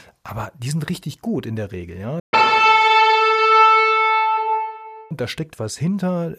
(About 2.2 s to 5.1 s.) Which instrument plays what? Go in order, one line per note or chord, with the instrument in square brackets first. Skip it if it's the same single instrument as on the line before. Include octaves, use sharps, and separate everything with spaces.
[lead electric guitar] A4 A5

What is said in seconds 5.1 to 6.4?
Da steckt was hinter.